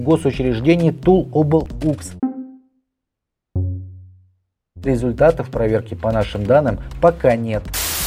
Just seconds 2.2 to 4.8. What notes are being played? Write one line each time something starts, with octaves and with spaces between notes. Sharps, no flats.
C4
F#2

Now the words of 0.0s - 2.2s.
госучреждении Тул Обл Укс.